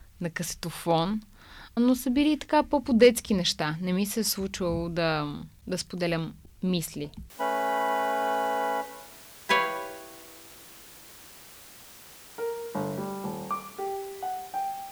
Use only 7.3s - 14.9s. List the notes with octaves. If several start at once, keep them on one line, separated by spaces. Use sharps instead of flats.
A3 C#4 B4 B5
E4 G4 B4 C#5 F5
A#4
G1
G3
D#1
D6
G4
F#5
G5